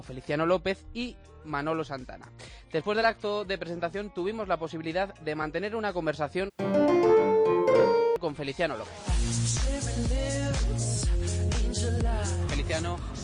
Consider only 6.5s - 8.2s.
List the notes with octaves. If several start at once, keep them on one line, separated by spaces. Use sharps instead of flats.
G2 G3
D4
F3 F4
A4
G2
F3
C5
G2 A#4